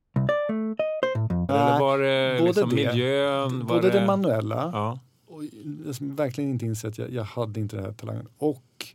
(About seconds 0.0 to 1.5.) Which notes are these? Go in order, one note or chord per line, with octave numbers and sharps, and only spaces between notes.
C2
D5
A3
D#5
C5
A2
F2